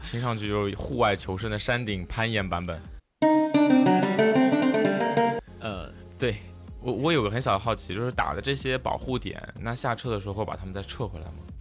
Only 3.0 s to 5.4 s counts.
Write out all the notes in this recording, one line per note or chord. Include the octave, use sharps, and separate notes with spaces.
D#4
D4
C4
F#3
G3
A3
C4
D4
C4
A3
G3
A#3
A#3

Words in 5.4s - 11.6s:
呃，对我我有个很小的好奇，就是打的这些保护点，那下车的时候会把他们再撤回来吗？